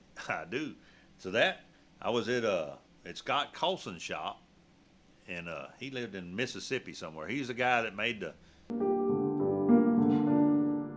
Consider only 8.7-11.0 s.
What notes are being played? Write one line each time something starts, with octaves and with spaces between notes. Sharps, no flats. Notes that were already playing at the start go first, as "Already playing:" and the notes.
Already playing: G2 A#3
G4
D3
G2
A#3
D3
D4